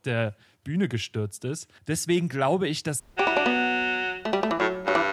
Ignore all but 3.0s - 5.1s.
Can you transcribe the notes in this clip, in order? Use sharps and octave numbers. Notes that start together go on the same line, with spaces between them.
F#3 G4
E4
D4
B3
A3
G3
A3
E3
A2 F#3
G2 F#3
E3